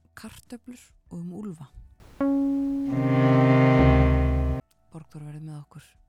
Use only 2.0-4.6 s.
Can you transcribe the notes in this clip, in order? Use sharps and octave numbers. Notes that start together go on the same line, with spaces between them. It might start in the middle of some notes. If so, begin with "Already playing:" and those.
C#4
C3 D#3
C#2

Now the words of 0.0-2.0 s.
kartöflur og um úlfa.